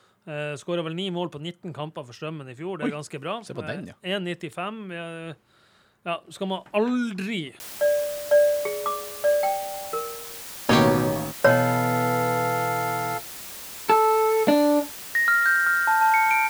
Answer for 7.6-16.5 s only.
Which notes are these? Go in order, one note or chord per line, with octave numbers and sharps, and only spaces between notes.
D5
D5
G#4
D6
D5
G5
A#4
A1 B2 D#3 A#3 D#4 G4 C#5
B2 E3 A4 C#5 F5
A4
D4
A#6
F6
G6
F6
A5
A5
C#7
D7